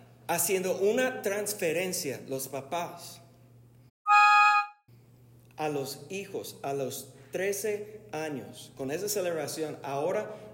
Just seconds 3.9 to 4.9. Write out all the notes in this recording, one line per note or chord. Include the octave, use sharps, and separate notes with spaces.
G#5 D#6 F6